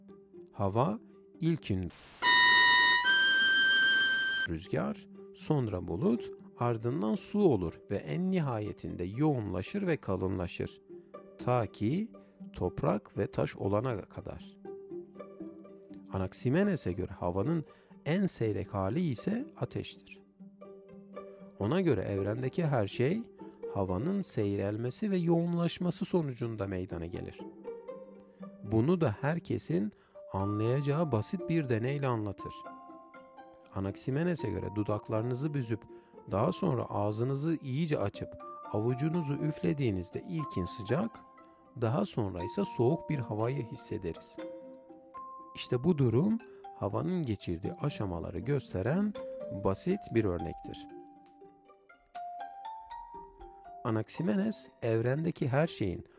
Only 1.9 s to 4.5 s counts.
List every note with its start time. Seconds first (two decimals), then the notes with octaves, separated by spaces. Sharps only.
2.23 B5 A#6
3.06 G6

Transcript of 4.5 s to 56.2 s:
rüzgar, sonra bulut, ardından su olur ve en nihayetinde yoğunlaşır ve kalınlaşır. Ta ki toprak ve taş olana kadar. Anaximenes'e göre havanın en seyrek hali ise ateştir. Ona göre evrendeki her şey havanın seyrelmesi ve yoğunlaşması sonucunda meydana gelir. Bunu da herkesin anlayacağı basit bir deneyle anlatır. Anaximenes'e göre dudaklarınızı büzüp daha sonra ağzınızı iyice açıp avucunuzu üflediğinizde ilkin sıcak, daha sonra ise soğuk bir havayı hissederiz. İşte bu durum havanın geçirdiği aşamaları gösteren basit bir örnektir. Anaximenes evrendeki her şeyin